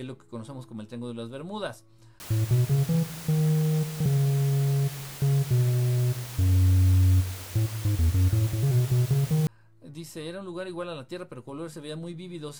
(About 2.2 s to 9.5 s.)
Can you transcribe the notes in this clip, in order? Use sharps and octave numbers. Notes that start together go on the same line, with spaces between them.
A2
B2
C#3
E3
D#3
D#3
C#3
C#3
B2
F#2
A2
G#2
E2
F#2
A2
A2
C#3
B2
B2
C#3
D#3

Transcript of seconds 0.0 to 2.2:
es lo que conocemos como el Triángulo de las Bermudas.